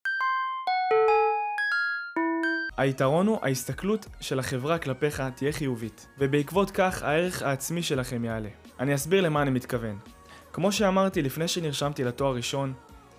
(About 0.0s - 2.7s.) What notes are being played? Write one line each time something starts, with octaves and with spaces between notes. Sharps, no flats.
G6
C6
F#5
A4
G#5
G#6
F6
E4
G6